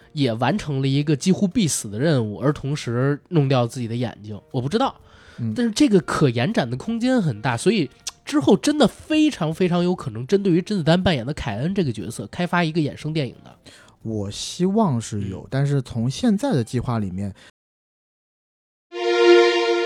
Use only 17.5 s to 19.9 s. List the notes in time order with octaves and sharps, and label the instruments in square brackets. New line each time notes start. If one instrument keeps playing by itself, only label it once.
[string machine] F4 A#4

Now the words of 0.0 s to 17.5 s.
也完成了一个几乎必死的任务，而同时弄掉自己的眼睛？我不知道，嗯但是这个可延展的空间很大，所以之后真的非常非常有可能针对于甄子丹扮演的凯恩这个角色开发一个衍生电影的。我希望是有，嗯但是从现在的计划里面，